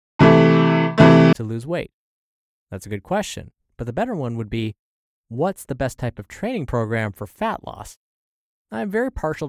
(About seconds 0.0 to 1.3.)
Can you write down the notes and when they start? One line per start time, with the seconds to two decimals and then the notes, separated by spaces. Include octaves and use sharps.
0.19 C3 E3 A3
0.98 C3 E3 A3